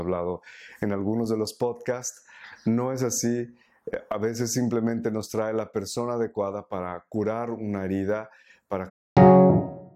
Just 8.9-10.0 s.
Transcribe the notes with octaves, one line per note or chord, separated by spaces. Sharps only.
C#3 F#3 C#4 G#4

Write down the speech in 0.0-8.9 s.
hablado en algunos de los podcasts. No es así. A veces simplemente nos trae la persona adecuada para curar una herida, para